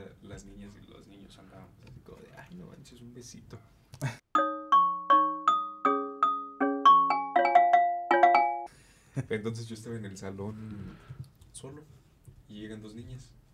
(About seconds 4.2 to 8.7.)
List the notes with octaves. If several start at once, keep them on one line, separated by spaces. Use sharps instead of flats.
D#4 C#5 D#6
C#6
D#4 C#5 C#6
D#6
C#4 G#4 C#5 D#6
D#6
C#4 G#4 C#5
C#6
G#5
F4 C#5 F5
G#5
F5
F5
F4 C#5 G#5
F5
G#5